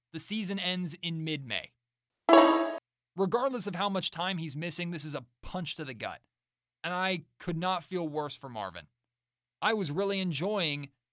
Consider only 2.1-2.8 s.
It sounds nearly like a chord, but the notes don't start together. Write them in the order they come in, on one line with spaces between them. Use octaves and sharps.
E4 C#5 D#4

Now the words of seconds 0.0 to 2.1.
The season ends in mid May.